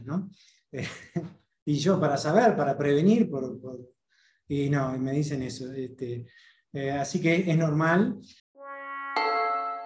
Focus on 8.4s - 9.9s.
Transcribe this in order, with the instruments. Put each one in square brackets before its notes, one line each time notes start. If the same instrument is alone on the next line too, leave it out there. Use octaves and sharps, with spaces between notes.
[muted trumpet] C#4
[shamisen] A4 [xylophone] F5 [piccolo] E6